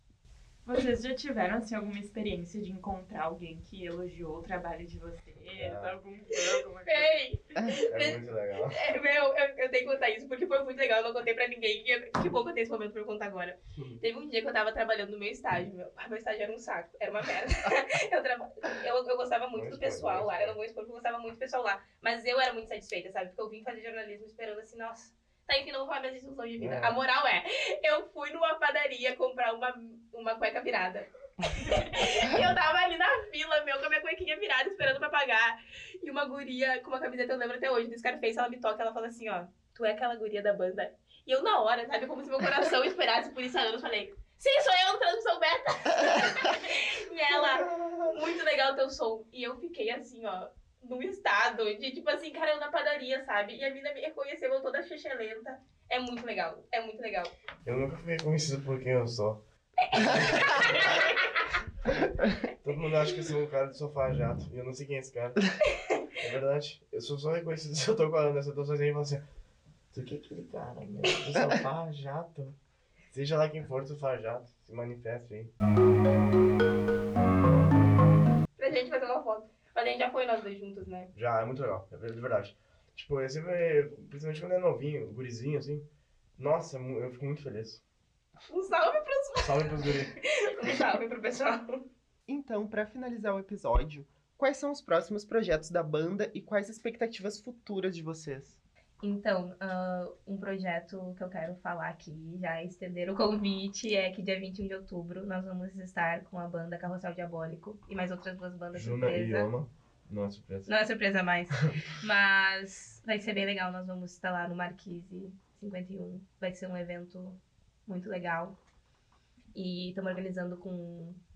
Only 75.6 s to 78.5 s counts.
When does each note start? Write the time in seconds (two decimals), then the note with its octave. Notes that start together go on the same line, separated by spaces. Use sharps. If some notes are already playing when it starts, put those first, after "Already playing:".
Already playing: G#2 G#3
75.77 F#4
76.05 C#5
76.33 F#4
76.60 A#4
76.88 A#4
77.16 F#2 A#3
77.44 D#3
77.71 G#2 C#4
77.98 D#3
78.26 A#3